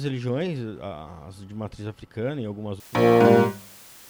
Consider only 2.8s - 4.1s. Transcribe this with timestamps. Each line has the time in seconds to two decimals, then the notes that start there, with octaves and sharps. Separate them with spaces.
2.95 A#1 A#2
3.21 G#2 G3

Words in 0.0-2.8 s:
religiões, as de matriz africana e algumas